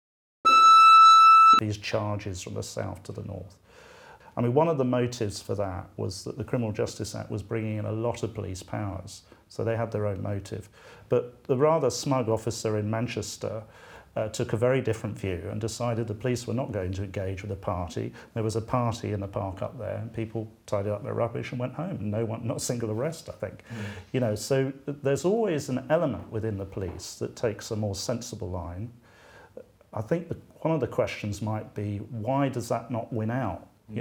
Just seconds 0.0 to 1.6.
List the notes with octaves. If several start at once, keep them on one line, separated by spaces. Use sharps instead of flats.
E6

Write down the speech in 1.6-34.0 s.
these charges from the south to the north. I mean, one of the motives for that was that the Criminal Justice Act was bringing in a lot of police powers, so they had their own motive. But the rather smug officer in Manchester uh, took a very different view and decided the police were not going to engage with the party. There was a party in the park up there, and people tidied up their rubbish and went home. No one, not a single arrest, I think. Mm. You know, so there's always an element within the police that takes a more sensible line. I think the, one of the questions might be why does that not win out? You